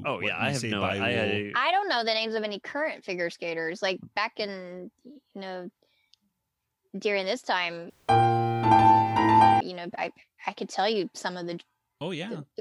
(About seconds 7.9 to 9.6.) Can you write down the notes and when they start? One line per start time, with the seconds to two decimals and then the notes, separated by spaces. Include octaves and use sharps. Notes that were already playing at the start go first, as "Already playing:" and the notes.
8.09 A#2 G5
8.63 A2 A5
8.71 G5
8.79 A5
9.16 A2 A#5
9.29 A5
9.41 G5